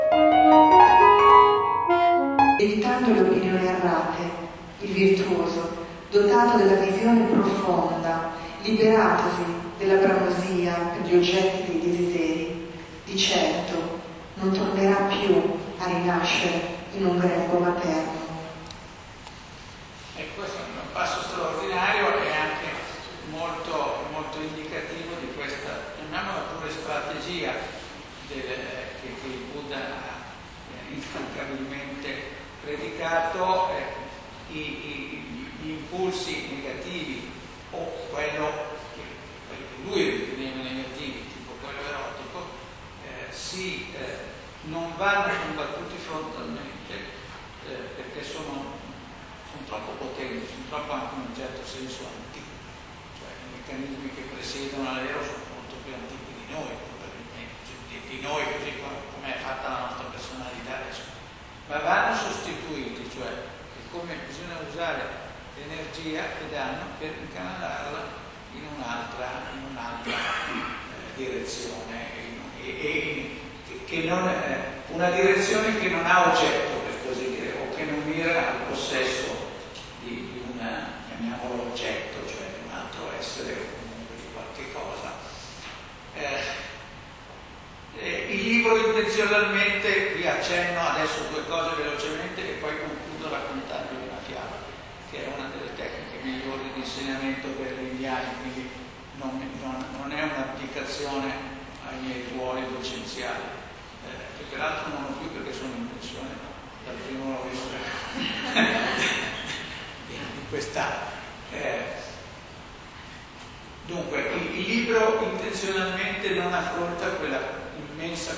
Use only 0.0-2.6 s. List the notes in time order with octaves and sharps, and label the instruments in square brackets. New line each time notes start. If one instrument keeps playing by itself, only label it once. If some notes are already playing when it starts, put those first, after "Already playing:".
Already playing: [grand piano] C#5 D#5
[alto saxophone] D#4 [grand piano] F5
[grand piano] F#5
[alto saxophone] D#4
[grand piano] A#5
[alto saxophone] F#4 [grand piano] A#5
[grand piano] G#5
[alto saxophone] F#4 [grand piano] A#5
[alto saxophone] G#4 [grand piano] B5
[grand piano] C#6
B5
[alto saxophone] F4
C#4
[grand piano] G#5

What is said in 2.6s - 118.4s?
evitando le opinioni errate, il virtuoso, dotato della visione profonda, liberatosi della bramosia per gli oggetti dei desideri, di certo non tornerà più a rinascere in un grembo materno. E questo è un passo straordinario e anche molto, molto indicativo di questa, chiamiamola pure strategia del, che, che, il Buddha ha eh, instancabilmente predicato, eh, i, i, gli impulsi negativi o quello che lui riteneva negativi, tipo quello erotico, eh, si, eh, non vanno combattuti frontalmente eh, perché sono, sono, troppo potenti, sono troppo anche un certo senso antico, cioè i meccanismi che presiedono l'ero sono molto più antichi di noi, probabilmente, cioè, di, di, noi così come è fatta la nostra personalità adesso, ma vanno sostituiti, cioè come bisogna usare l'energia che danno per incanalarla in un'altra, in un'altra eh, direzione, e, e, non, eh, una direzione che non ha oggetto, per così dire, o che non mira al possesso di, di un, chiamiamolo oggetto, cioè di un altro essere o comunque di qualche cosa. Eh, eh, il libro intenzionalmente, vi accenno adesso due cose velocemente e poi concludo raccontandovi una fiaba che è una delle tecniche migliori di insegnamento per gli indiani, quindi non, non, non è un'applicazione ai miei ruoli docenziali, eh, che peraltro non ho più perché sono in pensione dal primo novembre di quest'anno. Eh, dunque, il, il libro intenzionalmente non affronta quella immensa